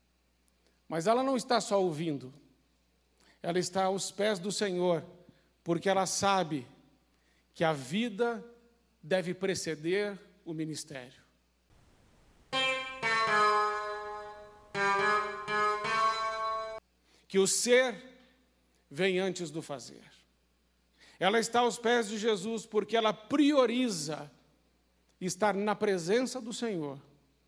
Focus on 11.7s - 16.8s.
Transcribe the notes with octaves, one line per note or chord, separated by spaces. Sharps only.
C4
A3
G#3
G3
G#3
G#3
A3